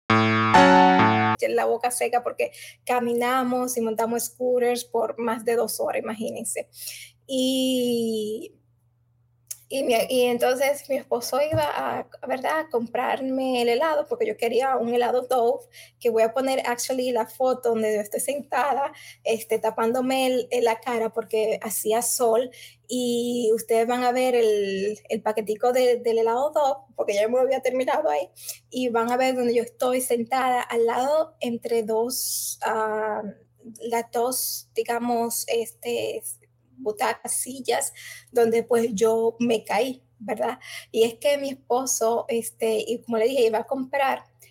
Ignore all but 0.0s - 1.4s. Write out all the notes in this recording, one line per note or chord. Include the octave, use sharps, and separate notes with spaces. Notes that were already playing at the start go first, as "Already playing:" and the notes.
A2
F#3 C#4 F#5 A5
A2